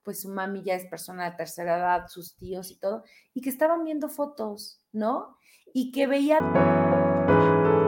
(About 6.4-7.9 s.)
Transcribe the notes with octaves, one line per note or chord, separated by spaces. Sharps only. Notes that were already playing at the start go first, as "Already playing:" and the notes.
Already playing: F#2 E3 B3 A4 B4
F#2 E3 B3 C#5
C#5
G#2 E3 G#3 C#4 B4
A4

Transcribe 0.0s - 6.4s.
pues su mami ya es persona de tercera edad, sus tíos y todo, y que estaban viendo fotos, ¿no? Y que veía